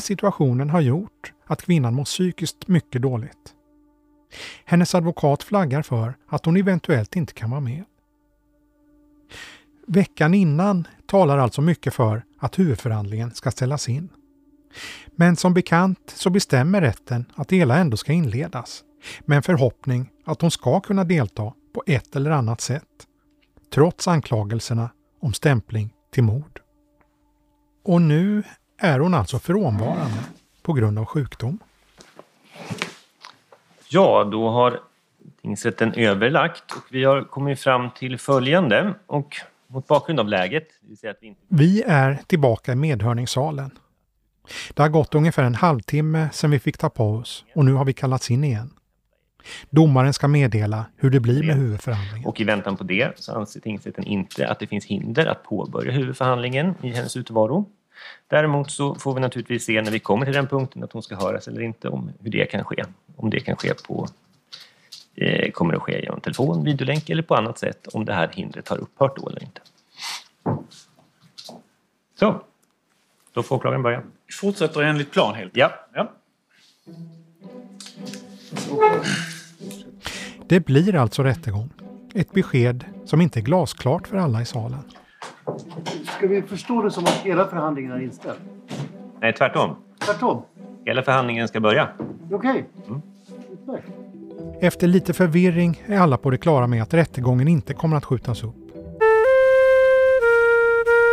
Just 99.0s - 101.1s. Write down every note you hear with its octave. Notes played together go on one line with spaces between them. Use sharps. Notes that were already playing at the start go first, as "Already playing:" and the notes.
Already playing: A4
C5
A#4
A#4